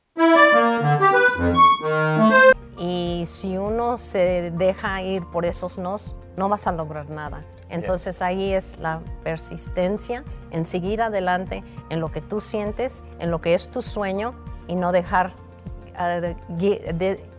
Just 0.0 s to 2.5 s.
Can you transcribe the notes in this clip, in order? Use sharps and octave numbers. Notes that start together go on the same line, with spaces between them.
E4
D5
A#3
D3
G4
B4
F2
C#6
D#3
A3
C5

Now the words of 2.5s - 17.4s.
Y si uno se deja ir por esos nos, no vas a lograr nada. Entonces ahí es la persistencia en seguir adelante en lo que tú sientes, en lo que es tu sueño y no dejar ah, de,